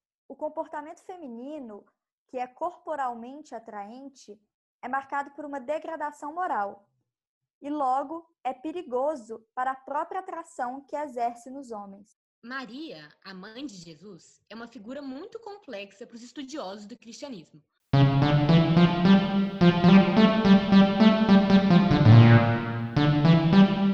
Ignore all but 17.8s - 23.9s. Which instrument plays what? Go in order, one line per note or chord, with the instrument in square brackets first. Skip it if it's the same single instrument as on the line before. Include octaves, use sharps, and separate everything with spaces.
[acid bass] C#3
D3
E3
F3
G3
F3
F3
G3
A3
G3
G3
A3
G3
G3
F3
D3
A2
A#2
D3
E3
G3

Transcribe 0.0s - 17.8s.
O comportamento feminino, que é corporalmente atraente, é marcado por uma degradação moral, e logo é perigoso para a própria atração que exerce nos homens. Maria, a mãe de Jesus, é uma figura muito complexa para os estudiosos do cristianismo,